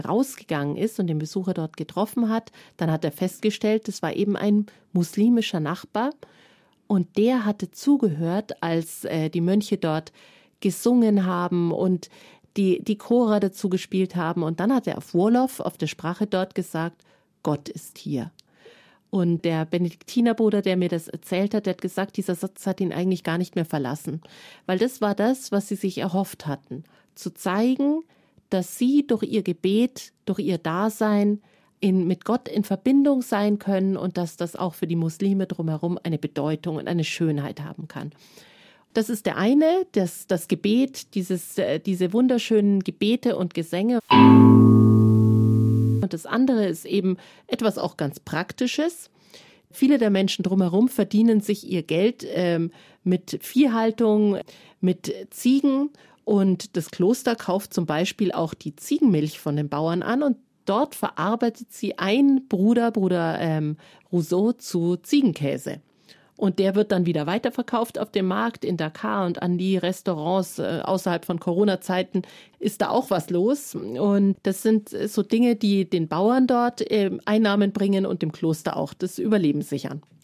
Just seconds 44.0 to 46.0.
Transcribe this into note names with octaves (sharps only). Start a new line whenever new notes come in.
A2 C4 G4 A5 B5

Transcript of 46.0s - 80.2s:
Und das andere ist eben etwas auch ganz Praktisches. Viele der Menschen drumherum verdienen sich ihr Geld ähm, mit Viehhaltung, mit Ziegen. Und das Kloster kauft zum Beispiel auch die Ziegenmilch von den Bauern an und dort verarbeitet sie ein Bruder, Bruder ähm, Rousseau zu Ziegenkäse. Und der wird dann wieder weiterverkauft auf dem Markt in Dakar und an die Restaurants äh, außerhalb von Corona-Zeiten ist da auch was los. Und das sind äh, so Dinge, die den Bauern dort äh, Einnahmen bringen und dem Kloster auch das Überleben sichern.